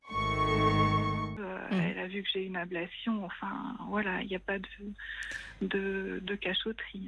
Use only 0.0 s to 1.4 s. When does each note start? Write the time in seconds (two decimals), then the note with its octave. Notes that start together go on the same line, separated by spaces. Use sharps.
0.11 G#1 G#2 D#3 A3 C#6